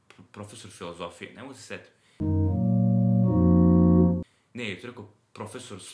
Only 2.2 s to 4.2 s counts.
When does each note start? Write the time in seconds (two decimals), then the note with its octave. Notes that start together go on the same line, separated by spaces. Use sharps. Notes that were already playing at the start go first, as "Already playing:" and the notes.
Already playing: F#2 D#3 G#3 D#4
2.46 A#2 F#3 A#3
3.25 F2 F3 A#3 D#4 F#4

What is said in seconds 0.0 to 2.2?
profesor filozofije, ne mogu se setiti.